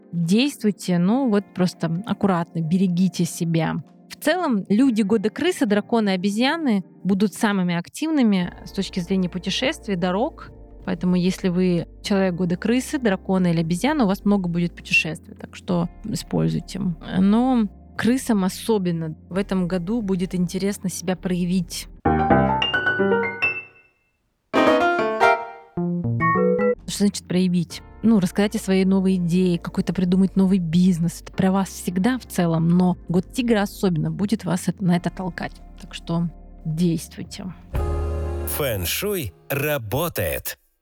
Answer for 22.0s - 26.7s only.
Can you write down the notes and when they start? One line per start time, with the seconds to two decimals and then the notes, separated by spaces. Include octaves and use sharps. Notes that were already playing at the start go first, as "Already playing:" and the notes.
22.05 D#2
22.19 G5
22.30 C2
22.49 A5
22.62 F7
22.74 F#6
22.86 F#6
22.99 G3
23.11 A#4
23.23 C7
23.42 E7
24.54 A3 C4 D#4
24.66 B3 C#4 D#4
24.80 F4
24.99 A3
25.20 G4 A#4 E5 F5 G5
25.77 F3
26.04 A#2
26.20 E3 C#6 A#6 C#7
26.35 F#3 A4 B4
26.59 G#3 B4 B6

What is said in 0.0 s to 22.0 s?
действуйте, ну вот просто аккуратно, берегите себя. В целом, люди года крысы, драконы, обезьяны будут самыми активными с точки зрения путешествий, дорог. Поэтому, если вы человек года крысы, дракона или обезьяна, у вас много будет путешествий. Так что используйте. Но крысам особенно в этом году будет интересно себя проявить.